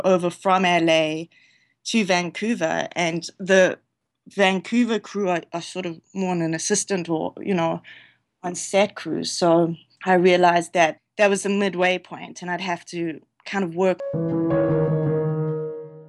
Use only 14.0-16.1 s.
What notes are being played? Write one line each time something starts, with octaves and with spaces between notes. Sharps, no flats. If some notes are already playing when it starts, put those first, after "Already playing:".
Already playing: C#5
E3
E3
D#3 C#5
D#3
D#3
D#3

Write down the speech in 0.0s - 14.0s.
over from LA to Vancouver. And the Vancouver crew are, are sort of more an assistant or, you know, on set crews. So I realized that that was a midway point and I'd have to kind of work